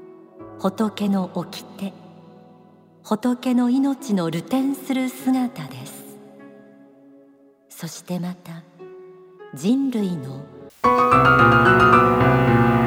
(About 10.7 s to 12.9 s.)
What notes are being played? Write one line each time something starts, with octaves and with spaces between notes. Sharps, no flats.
B3 B5 C#6
C#6 D#6
C2 D6 E6
D#6 F6
A#2 D#6 F6
D#6 F6
F#3 E6 F#6
D#6 F6
B3 D6 E6
C2
A#2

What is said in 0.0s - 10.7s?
仏の掟仏の命の流転する姿です。そしてまた人類の